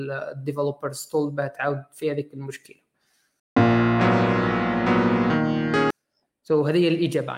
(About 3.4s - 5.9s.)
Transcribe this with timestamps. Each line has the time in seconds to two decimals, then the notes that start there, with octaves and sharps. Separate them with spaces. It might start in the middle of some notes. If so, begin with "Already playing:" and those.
3.56 A#1 A#2
3.99 G#2 F#3 B3
4.43 A#1
4.86 G#2 F#3 B3
5.30 D#3
5.74 C#4 G#4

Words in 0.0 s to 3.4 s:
ال developer tool باه تعاود في هذيك المشكلة.